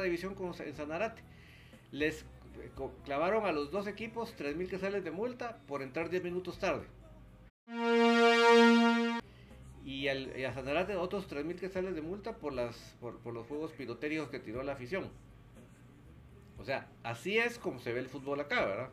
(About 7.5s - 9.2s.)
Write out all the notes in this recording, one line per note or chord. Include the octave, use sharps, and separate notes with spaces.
A#3 A#4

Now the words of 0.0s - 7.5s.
división con, en Sanarate. Les clavaron a los dos equipos 3.000 quetzales de multa por entrar 10 minutos tarde.